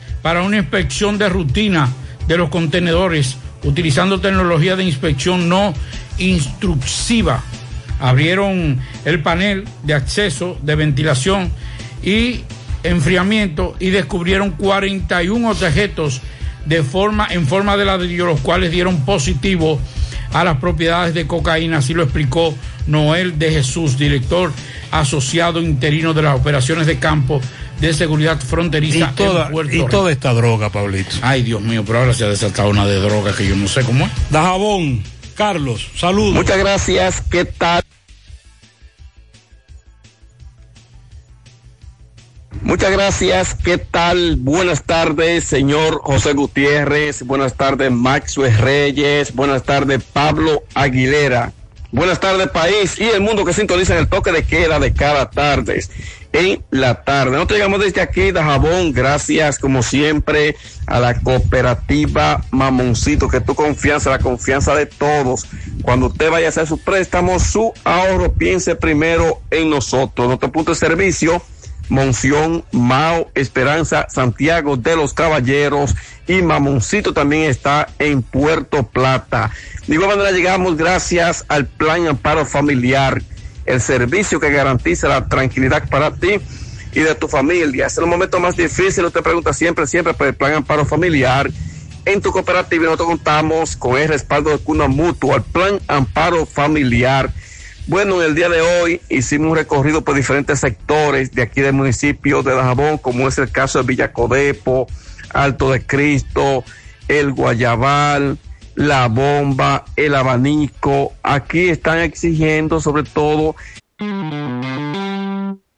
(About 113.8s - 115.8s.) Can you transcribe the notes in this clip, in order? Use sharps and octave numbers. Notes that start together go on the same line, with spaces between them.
G#3
G3
D#3
D3
B2
C3
D3
G3